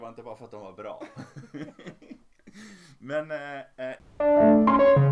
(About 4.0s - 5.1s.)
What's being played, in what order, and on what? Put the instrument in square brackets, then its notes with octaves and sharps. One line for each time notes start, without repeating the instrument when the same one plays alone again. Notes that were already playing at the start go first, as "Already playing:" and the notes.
[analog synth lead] D4
[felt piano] A3 E5
[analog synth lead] C#4 [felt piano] C6
[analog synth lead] C#5
C#3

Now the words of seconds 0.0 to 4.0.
var inte bara för att de var bra. Men eh, eh,